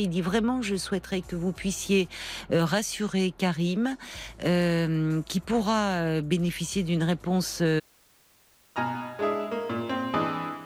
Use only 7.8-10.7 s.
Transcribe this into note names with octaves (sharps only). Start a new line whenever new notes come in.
B2 G#5 A#5 F6
G#3 D4 E4 G#4 E5
A#3
A#2
C4
E3 D4 G#4 D5 D#5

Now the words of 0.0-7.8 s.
Il dit vraiment, je souhaiterais que vous puissiez rassurer Karim, qui pourra bénéficier d'une réponse